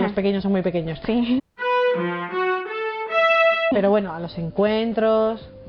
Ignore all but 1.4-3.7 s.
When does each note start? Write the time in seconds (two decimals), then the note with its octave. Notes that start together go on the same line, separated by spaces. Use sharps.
1.59 B4
1.98 F3
2.35 F#4
2.69 A4
3.10 E5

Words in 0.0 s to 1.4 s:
los pequeños son muy pequeños. Sí.